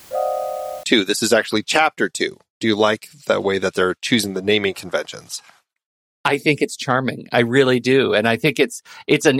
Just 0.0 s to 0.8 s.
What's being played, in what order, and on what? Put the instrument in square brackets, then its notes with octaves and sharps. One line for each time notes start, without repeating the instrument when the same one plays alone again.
[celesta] C5 D5 D#5 F5 F#5 D#6